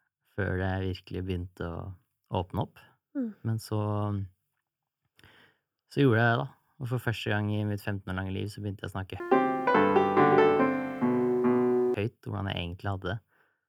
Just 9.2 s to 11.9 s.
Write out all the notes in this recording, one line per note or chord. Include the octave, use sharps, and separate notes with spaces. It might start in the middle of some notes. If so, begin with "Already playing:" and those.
Already playing: F4
C4 G4
B4
G2 A4
G4
D3 G4
G4
A4
C4
B2
B2